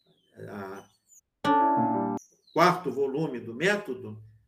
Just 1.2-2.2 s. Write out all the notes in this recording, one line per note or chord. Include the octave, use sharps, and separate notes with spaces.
C#4 D4
E4
A#2
G3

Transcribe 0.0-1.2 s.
a